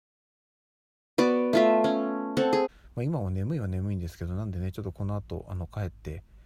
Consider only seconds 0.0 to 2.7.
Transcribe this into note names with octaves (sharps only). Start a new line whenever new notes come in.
B3 F#4 D5
A3 F4 E5
C#4
C4 A4 F#5
G#4